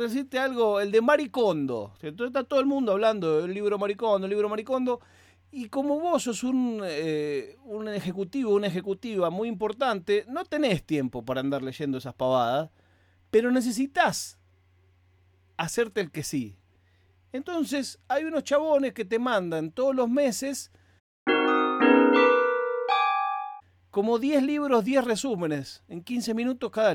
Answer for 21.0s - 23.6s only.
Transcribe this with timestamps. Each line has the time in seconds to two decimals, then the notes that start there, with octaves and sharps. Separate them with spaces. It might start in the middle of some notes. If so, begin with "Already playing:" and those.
21.27 C4 D#4 F#4 A#4
21.45 C4 D#6
21.80 B3 C#4 D#4 G#4 A#4 B4
22.13 A#4 B4 D6 B6
22.89 G5 G#5 D6